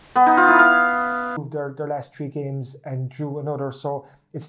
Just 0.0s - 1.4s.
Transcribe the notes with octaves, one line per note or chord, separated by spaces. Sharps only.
B3
D#4
F4
E4
F5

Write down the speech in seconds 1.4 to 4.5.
of their, their last three games and drew another. So it's